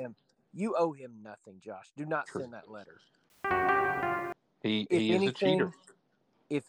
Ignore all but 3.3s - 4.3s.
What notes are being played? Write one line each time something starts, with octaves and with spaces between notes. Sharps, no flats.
G4
F#2 F#4
G4
C#3 F#3
F4